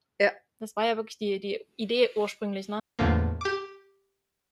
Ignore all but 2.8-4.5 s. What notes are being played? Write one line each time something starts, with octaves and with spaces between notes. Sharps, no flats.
E2 A2 D3 F3 A#3
G4 D6